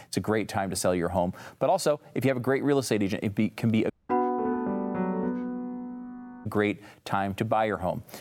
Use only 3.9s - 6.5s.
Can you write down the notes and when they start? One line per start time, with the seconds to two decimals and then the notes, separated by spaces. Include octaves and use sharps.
4.09 B3 D4 F#4 B4 F#5 B5
4.38 A3
4.45 B3
4.53 A3
4.66 G3
4.95 F#3
5.13 A3
5.23 B3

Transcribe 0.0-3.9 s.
It's a great time to sell your home. But also, if you have a great real estate agent, it be, can be a